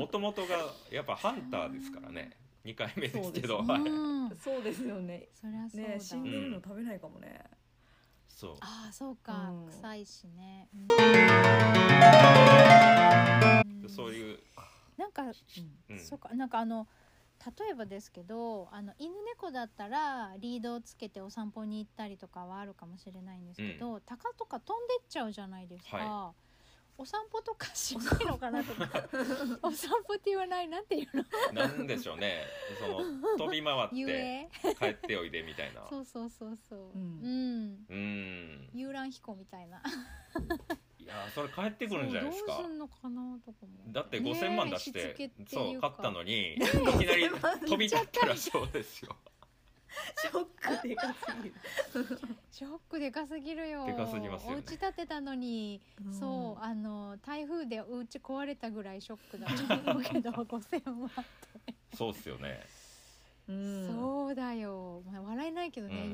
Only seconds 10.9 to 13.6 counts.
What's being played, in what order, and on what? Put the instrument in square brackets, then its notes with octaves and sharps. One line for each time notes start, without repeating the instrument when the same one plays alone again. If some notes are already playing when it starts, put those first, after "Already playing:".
Already playing: [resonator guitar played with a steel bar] A#4
A3
F#3
A2
A2
A3
F#3
C#3
A3 F5
D#5
C#3 C#5
A3 C5
C#5
C#3
D#5
A3 F5
A3
F3
A#2
A#2
A3